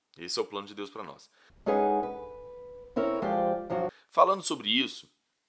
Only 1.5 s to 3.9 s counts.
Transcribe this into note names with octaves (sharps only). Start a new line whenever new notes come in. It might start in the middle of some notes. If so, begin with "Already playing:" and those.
G#3 C#4 D#4 G#4 B4 F#5
B4
C4 C#4 E4 A#4 C#5
F3 G#3 F4 G4 C5 D5
G2 F3 F#3 F4 F#4